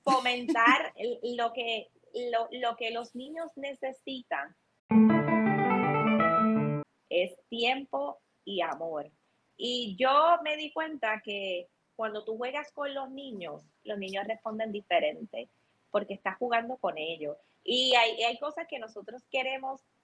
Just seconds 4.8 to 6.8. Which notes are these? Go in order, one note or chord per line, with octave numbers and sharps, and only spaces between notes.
A3
D3 E4
A3 E4
D3 G4
G4
G3 B3
A4
D3 G4
A4
A3
D5
E3 E5
A3
D3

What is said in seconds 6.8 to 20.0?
es tiempo y amor. Y yo me di cuenta que cuando tú juegas con los niños, los niños responden diferente porque estás jugando con ellos. Y hay, hay cosas que nosotros queremos